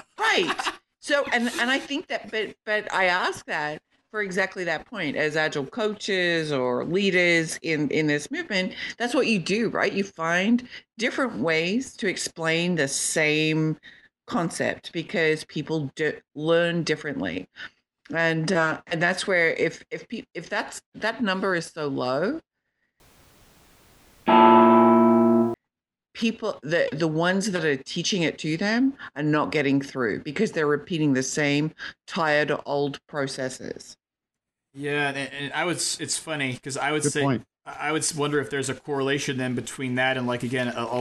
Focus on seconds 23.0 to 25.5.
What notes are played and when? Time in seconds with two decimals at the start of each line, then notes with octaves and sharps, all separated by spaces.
24.28 A#2 E4 A5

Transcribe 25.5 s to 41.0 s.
people the the ones that are teaching it to them are not getting through because they're repeating the same tired old processes yeah, and, and I was It's funny because I would Good say point. I would wonder if there's a correlation then between that and like again a, a